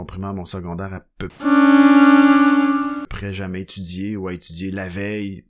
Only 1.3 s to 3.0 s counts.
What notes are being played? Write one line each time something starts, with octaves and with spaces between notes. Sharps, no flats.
C#4 D4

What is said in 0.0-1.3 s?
primaire, mon secondaire à peu